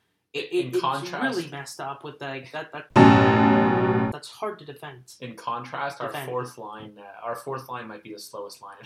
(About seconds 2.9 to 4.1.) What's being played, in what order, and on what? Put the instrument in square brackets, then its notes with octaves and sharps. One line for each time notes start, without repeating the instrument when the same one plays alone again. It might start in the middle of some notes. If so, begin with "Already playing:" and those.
[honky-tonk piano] A1 F#2 B2 C#4 A5